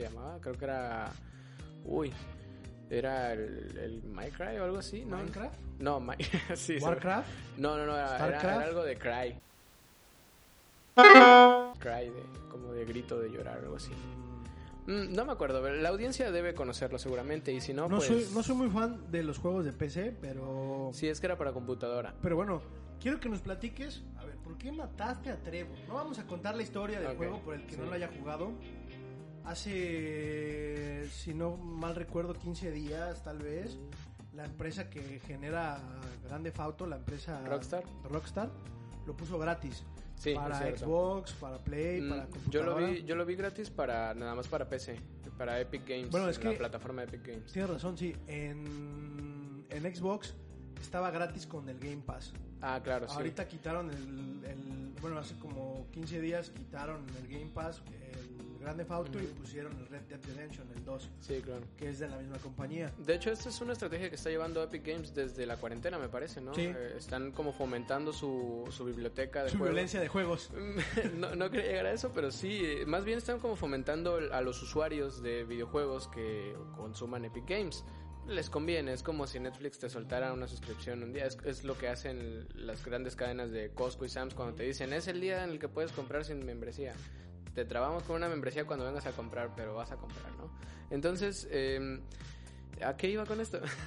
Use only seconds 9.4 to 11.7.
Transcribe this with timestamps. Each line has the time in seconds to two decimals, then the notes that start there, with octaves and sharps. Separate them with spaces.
10.98 B3
11.03 G#4
11.08 G4
11.14 C4
11.19 B3